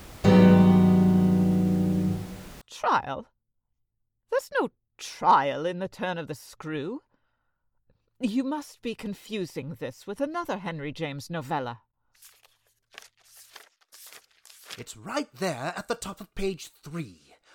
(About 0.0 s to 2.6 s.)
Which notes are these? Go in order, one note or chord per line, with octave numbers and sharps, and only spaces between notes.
G2 D#3 F#3 G#3 B3 G4